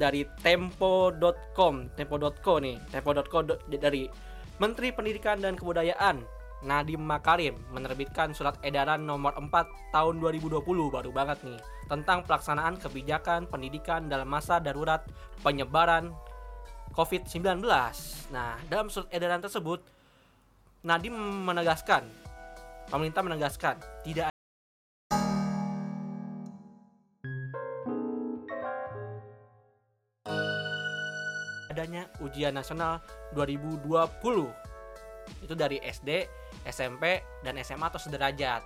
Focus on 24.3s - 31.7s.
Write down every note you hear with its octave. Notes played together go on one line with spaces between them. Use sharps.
D#2 D#3 G3 G#5 B5
C3 G#6
A#4 C5 C#5
B3 C#4 D#4 G#4 A4
C5 C#5 E5 C#6 A#6
C5 D5 F#5 G5 F6 G#6
A2 G#4
G#2 D#3 F#6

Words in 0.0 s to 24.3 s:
dari tempo.com, tempo.co nih. Tempo.co dari Menteri Pendidikan dan Kebudayaan Nadiem Makarim menerbitkan surat edaran nomor 4 tahun 2020 baru banget nih tentang pelaksanaan kebijakan pendidikan dalam masa darurat penyebaran COVID-19. Nah, dalam surat edaran tersebut Nadiem menegaskan pemerintah menegaskan tidak